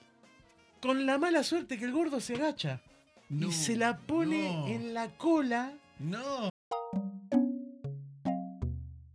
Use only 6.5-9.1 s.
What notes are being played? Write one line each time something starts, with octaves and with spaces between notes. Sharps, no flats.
A#4 F5 G5 A#5 D#6
F#3 G3
B3 C#4 D4 C#5
C#3
F#3 C4 D#5 F5
D#2 B2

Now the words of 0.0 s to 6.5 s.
Con la mala suerte que el gordo se agacha No, y se la pone no. en la cola No.